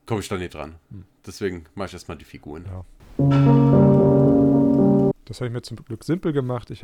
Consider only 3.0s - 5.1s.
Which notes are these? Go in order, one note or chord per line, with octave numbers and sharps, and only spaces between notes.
C#3
A#3
G3
C#3
C#3
A#3
G3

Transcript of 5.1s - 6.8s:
Das habe ich mir zum Glück simpel gemacht. Ich